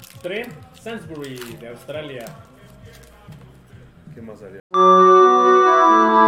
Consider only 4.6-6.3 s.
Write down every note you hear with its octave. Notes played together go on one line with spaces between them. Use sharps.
F#3 D6
F#4
B3
F#4
E4
A3
E4